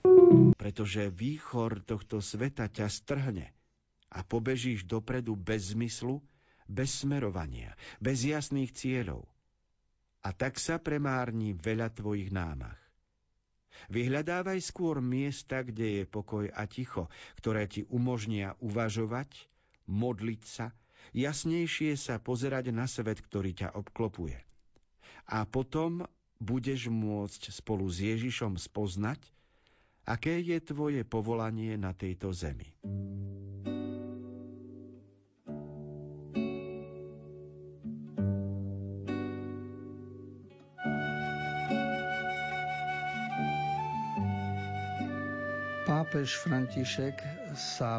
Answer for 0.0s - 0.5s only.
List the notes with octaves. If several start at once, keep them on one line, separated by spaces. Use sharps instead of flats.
F#4
F4
C3 E3 G3 E4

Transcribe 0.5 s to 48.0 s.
pretože výchor tohto sveta ťa strhne a pobežíš dopredu bez zmyslu, bez smerovania, bez jasných cieľov. A tak sa premárni veľa tvojich námach. Vyhľadávaj skôr miesta, kde je pokoj a ticho, ktoré ti umožnia uvažovať, modliť sa, jasnejšie sa pozerať na svet, ktorý ťa obklopuje. A potom budeš môcť spolu s Ježišom spoznať, aké je tvoje povolanie na tejto zemi. Pápež František sa